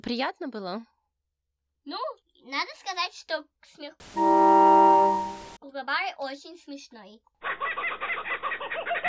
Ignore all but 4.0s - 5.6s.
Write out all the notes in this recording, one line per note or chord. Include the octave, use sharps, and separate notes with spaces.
G3 E4 A#5